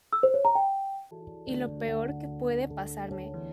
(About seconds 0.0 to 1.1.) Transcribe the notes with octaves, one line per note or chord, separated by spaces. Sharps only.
E6
C5
C#5
A#5
G5